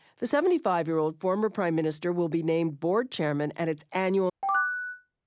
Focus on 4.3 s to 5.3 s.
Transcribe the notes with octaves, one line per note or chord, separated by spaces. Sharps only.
G5
D6
F#6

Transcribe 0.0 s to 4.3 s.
The 75 year old former Prime Minister will be named board chairman at its annual